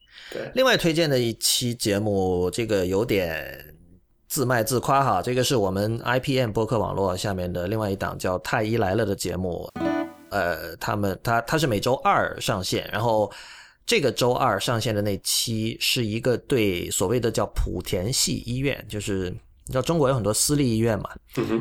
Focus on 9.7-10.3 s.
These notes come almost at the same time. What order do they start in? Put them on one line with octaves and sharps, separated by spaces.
B3 E4 D4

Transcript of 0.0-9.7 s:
对。另外推荐的一期节目，这个有点。自卖自夸哈，这个是我们 IPM 播客网络下面的另外一档叫《太医来了》的节目。